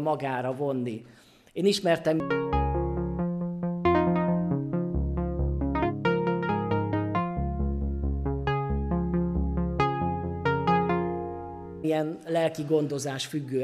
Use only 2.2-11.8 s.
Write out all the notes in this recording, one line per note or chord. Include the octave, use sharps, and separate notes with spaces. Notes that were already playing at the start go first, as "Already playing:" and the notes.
Already playing: C#3 F3 C#5
C#3 A#4
C#2 G#4
F3
F3
F3
F3
F3
F2 F4
D#4
F3
D#4
F3
C#3
F3
C#2
F3
C#2
C#3
D#4
G#2 F4
F3 A#4
F3 A#4
A#4
G#2 G#4
G#2 A#4
G#2 D#4
F3 F4
C#2
C#2
C#2
C#2
C#3
C#3 G#4
C#2
F3
F3
C#2
F3
C#3 G#4
F2
F2
C#3 A#4
F3 G#4
F3 F4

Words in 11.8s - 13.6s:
ilyen lelki gondozás függő